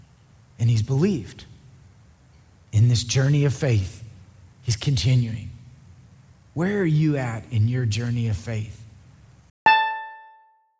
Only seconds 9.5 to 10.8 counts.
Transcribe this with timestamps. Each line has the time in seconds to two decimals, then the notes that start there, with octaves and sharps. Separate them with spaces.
9.66 A5